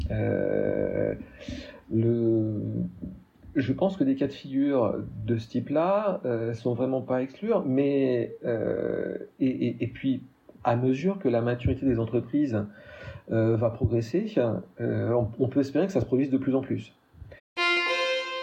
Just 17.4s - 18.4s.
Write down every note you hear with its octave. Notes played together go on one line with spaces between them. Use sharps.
F4
C5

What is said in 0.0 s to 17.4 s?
Euh, le, je pense que des cas de figure de ce type-là euh, sont vraiment pas à exclure, mais et, et, et, puis à mesure que la maturité des entreprises euh, va progresser, euh, on, peut espérer que ça se produise de plus en plus.